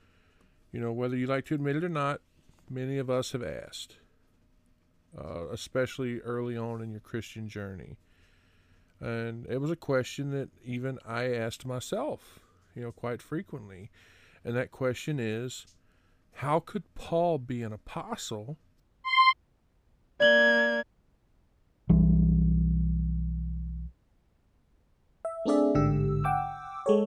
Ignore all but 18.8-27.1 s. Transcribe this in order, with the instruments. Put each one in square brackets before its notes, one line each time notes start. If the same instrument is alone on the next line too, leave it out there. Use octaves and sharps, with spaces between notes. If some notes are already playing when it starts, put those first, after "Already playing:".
[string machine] C6
[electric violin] A#3 G#6 [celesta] D5 F#7 G7
[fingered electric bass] B1 E3 G3
[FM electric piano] E5
A3 C4 D4 G#4 D5 E5
A1 G#2 D3 G4 E6
F#5 G5 D6 E6
G#3 A4 C#5